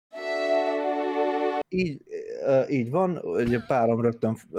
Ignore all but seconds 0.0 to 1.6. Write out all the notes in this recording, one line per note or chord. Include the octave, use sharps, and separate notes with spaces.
D4 F#4 A4 E5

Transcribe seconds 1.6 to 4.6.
Így, így van, ugye párom rögtön